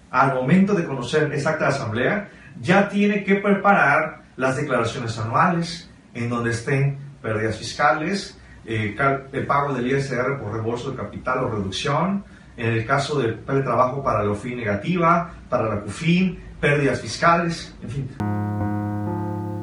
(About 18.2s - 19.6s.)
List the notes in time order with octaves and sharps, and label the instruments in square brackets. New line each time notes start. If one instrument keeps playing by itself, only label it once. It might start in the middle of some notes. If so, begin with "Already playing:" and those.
Already playing: [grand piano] G#2 F3
G#2
F3